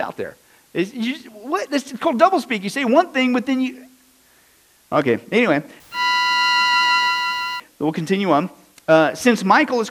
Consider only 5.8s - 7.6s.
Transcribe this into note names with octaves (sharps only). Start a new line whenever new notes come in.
B5 F6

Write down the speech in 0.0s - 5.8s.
out there. Is you, what? This is called doublespeak. You say one thing, but then you. Okay, anyway,